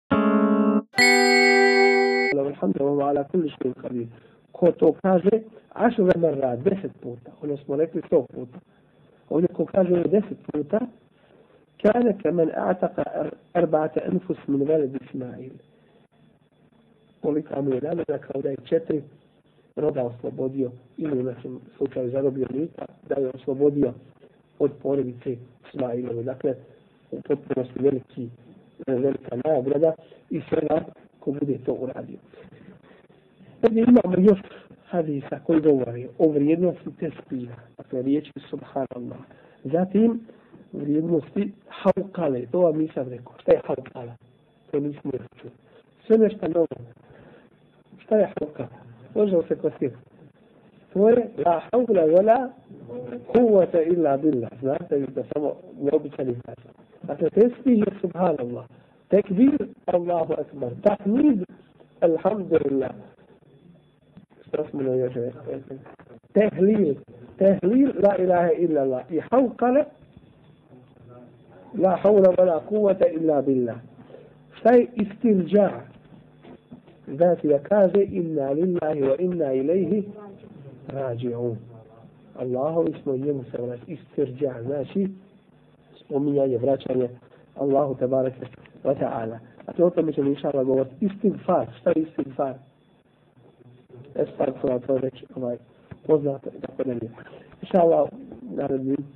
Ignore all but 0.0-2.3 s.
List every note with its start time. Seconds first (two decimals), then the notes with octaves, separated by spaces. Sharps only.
0.12 G#3 A3 C#4
0.98 B3 G4 B6 C#7